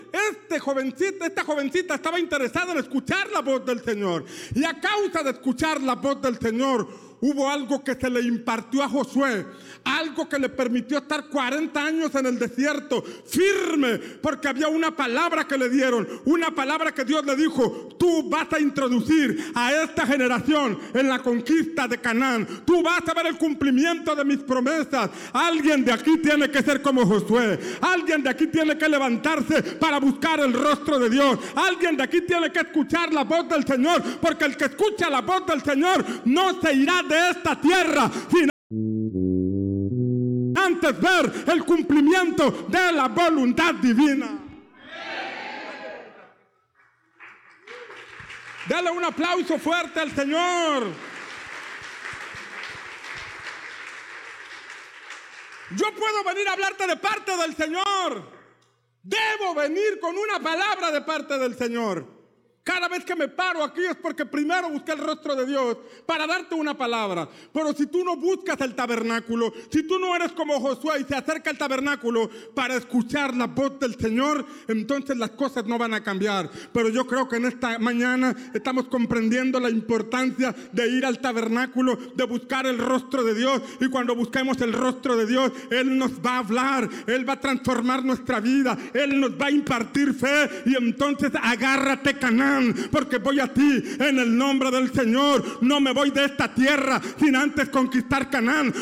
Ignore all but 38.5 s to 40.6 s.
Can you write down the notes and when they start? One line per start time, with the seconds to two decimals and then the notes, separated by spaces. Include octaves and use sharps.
38.71 A2
39.12 F#2
39.50 G2
39.91 B2